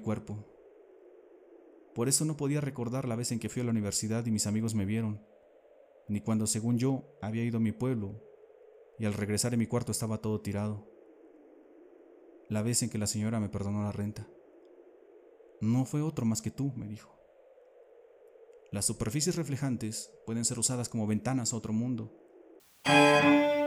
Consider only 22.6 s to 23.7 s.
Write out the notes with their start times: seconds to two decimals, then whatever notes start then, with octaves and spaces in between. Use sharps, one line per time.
22.84 D3 G#5 G6
23.21 D4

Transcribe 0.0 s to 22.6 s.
cuerpo. Por eso no podía recordar la vez en que fui a la universidad y mis amigos me vieron, ni cuando según yo había ido a mi pueblo y al regresar en mi cuarto estaba todo tirado. La vez en que la señora me perdonó la renta. No fue otro más que tú, me dijo. Las superficies reflejantes pueden ser usadas como ventanas a otro mundo.